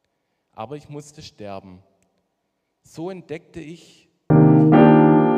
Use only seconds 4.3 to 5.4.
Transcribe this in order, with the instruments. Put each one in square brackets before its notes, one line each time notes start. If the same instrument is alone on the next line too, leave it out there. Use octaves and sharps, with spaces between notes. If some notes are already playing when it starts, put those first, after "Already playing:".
Already playing: [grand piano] C3 A#3 D4 G4 [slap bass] D#3
[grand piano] F3 A#3 D4 G4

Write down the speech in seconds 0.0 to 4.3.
aber ich musste sterben. So entdeckte ich,